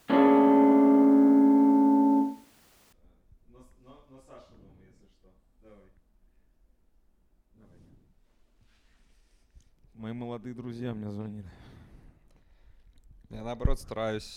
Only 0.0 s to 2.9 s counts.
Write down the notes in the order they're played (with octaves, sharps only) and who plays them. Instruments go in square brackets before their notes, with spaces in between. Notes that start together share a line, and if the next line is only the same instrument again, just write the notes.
[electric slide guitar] A3 A#3 C#4 D4 E4 G#4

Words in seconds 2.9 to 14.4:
На, на, на Сашу дома, если что. Давай. Давай. Мои молодые друзья мне звонили. Я наоборот стараюсь